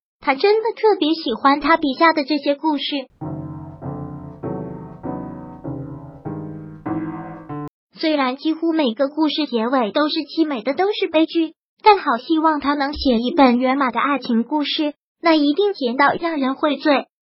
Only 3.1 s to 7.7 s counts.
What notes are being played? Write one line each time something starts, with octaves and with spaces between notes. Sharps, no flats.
F#1 F#2 D#3
F#1 F2 D3
E2 C3 D#3 F#3 A3
E2 C#3 F#3 B3 D#4
F1 D#2 C#3
G2 D#3 G#3
G#1 G#2 E3
D3